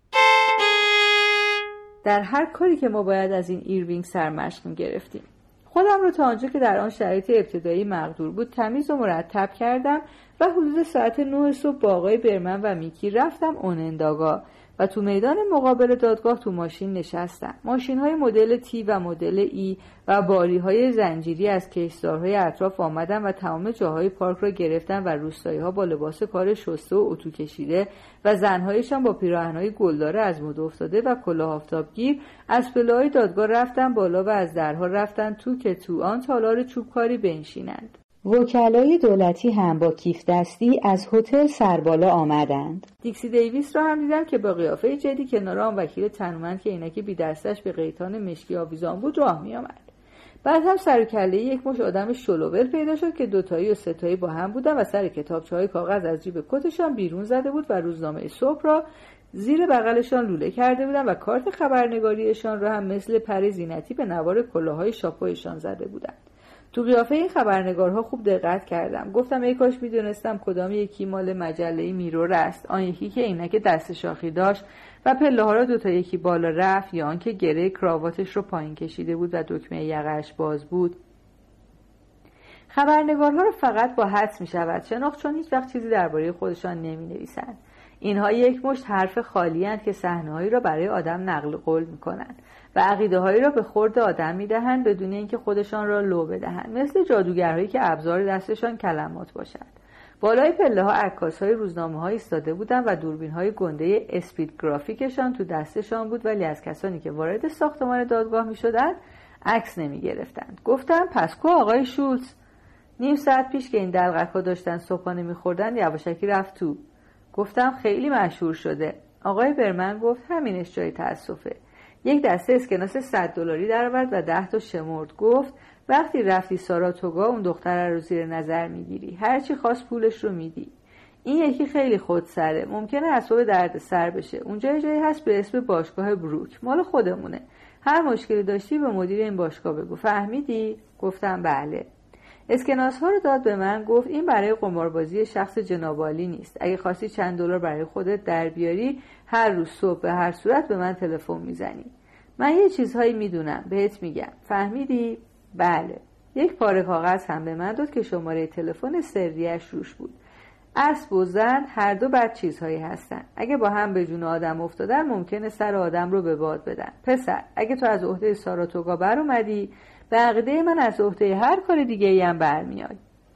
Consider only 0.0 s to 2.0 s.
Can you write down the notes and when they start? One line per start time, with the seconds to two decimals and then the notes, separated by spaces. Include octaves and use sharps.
0.13 A4 C5
0.59 G#4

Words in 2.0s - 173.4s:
در هر کاری که ما باید از این ایروینگ سرمشق گرفتیم. خودم رو تا آنجا که در آن شرایط ابتدایی مقدور بود تمیز و مرتب کردم و حدود ساعت نه صبح با آقای برمن و میکی رفتم اوننداگا. و تو میدان مقابل دادگاه تو ماشین نشستم ماشین های مدل تی و مدل ای و باری های زنجیری از کشتارهای اطراف آمدن و تمام جاهای پارک را گرفتن و روستایی ها با لباس کار شسته و اتو کشیده و زنهایشان با های گلداره از مد افتاده و کلاه آفتابگیر از پلههای دادگاه رفتن بالا و از درها رفتن تو که تو آن تالار چوبکاری بنشینند. وکلای دولتی هم با کیف دستی از هتل سربالا آمدند. دیکسی دیویس را هم دیدم که با قیافه جدی کنار آن وکیل تنومند که عینک بی دستش به قیتان مشکی آویزان بود راه می آمد. بعد هم سر کله یک مش آدم شلوول پیدا شد که دوتایی و ستایی با هم بودن و سر کتابچه های کاغذ از جیب کتشان بیرون زده بود و روزنامه صبح را زیر بغلشان لوله کرده بودن و کارت خبرنگاریشان را هم مثل پر زینتی به نوار کلاهای شاپویشان زده بودند. تو قیافه این خبرنگارها خوب دقت کردم. گفتم ای کاش می‌دونستم کدام یکی مال مجله میرور است آن یکی که عینک دست شاخی داشت و پله ها را دوتا یکی بالا رفت یا آنکه گره کراواتش رو پایین کشیده بود و دکمه یقش باز بود. خبرنگارها رو فقط با حدس می شود شناخت چون هیچ وقت چیزی درباره خودشان نمی نویسند اینها یک مشت حرف خالی که صحنههایی را برای آدم نقل قول می کنند و عقیده هایی را به خورد آدم می دهند بدون اینکه خودشان را لو بدهند. مثل جادوگرهایی که ابزار دستشان کلمات باشد بالای پله ها عکاس های روزنامه های ایستاده بودند و دوربین های گنده اسپید گرافیکشان تو دستشان بود ولی از کسانی که وارد ساختمان دادگاه می شدند عکس نمی گرفتند گفتم پس کو آقای شولز نیم ساعت پیش که این دلغک ها داشتن صبحانه میخوردن یواشکی رفت تو گفتم خیلی مشهور شده. آقای برمن گفت همینش جای تاسفه یک دسته اسکناس 100 دلاری درآورد و ده تا شمرد گفت وقتی رفتی ساراتوگا اون دختر رو زیر نظر می‌گیری. هرچی خواست پولش رو میدی. این یکی خیلی خودسره. ممکنه اسباب درد سر بشه. اونجا جایی هست به اسم باشگاه بروک. مال خودمونه. هر مشکلی داشتی به مدیر این باشگاه بگو. فهمیدی؟ گفتم بله. اسکناس ها رو داد به من گفت این برای قماربازی شخص جنابالی نیست. اگه خواستی چند دلار برای خودت در بیاری هر روز صبح به هر صورت به من تلفن می‌زنی. من یه چیزهایی می‌دونم بهت میگم. فهمیدی؟ بله. یک پاره کاغذ هم به من داد که شماره تلفن سریش روش بود. اسب و زن هر دو بد چیزهایی هستن. اگه با هم به جون آدم افتادن ممکنه سر آدم رو به باد بدن. پسر اگه تو از عهده ساراتوگا بر اومدی به عقیده من از عهده هر کار دیگه ای هم برمیاد